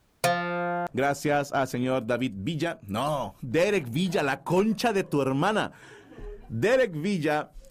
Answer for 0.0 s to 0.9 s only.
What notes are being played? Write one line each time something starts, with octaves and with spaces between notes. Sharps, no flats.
F3